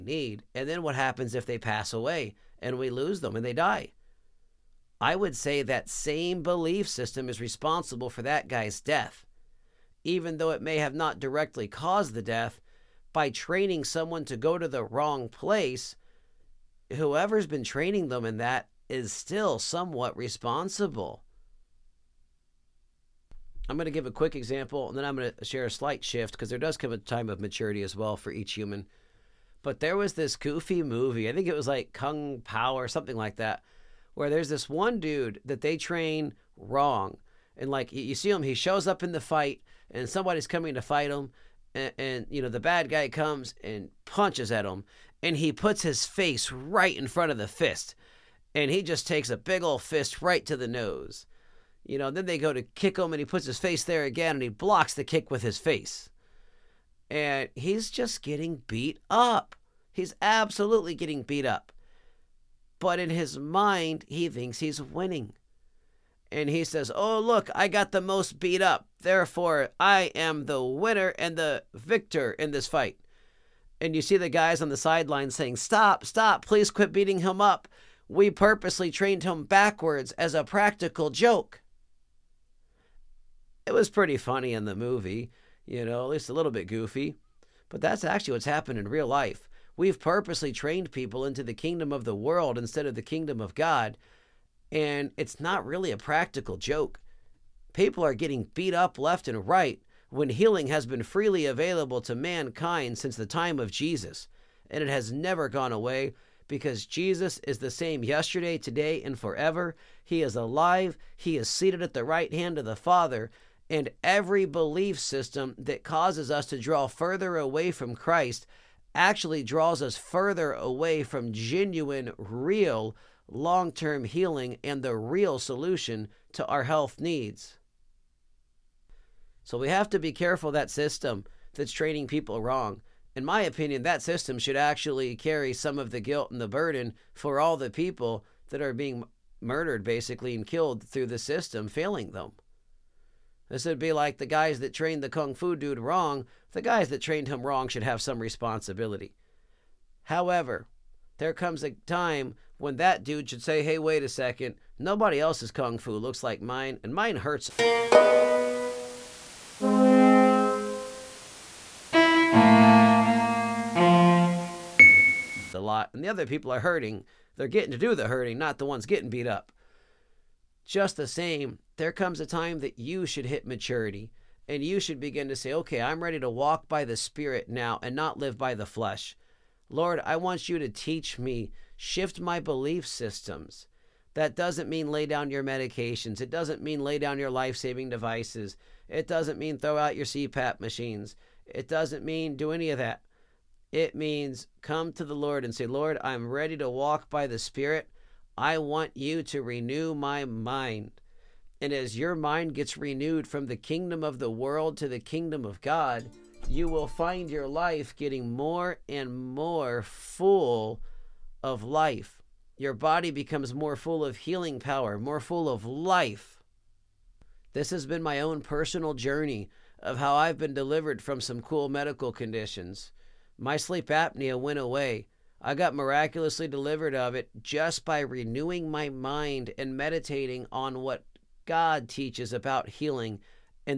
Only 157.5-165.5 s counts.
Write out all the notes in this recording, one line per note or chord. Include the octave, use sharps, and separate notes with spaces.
A#3
B3 B4 D#5
G#3 C4
E4
A2 A3 A#3
A#3
F3
C#7